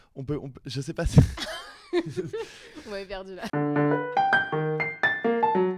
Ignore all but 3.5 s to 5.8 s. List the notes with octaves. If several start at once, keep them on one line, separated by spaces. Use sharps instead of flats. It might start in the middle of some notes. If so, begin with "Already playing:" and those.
D3
D3
B4
G5
G6
D#3
C7
A6
A#3
A5
F#3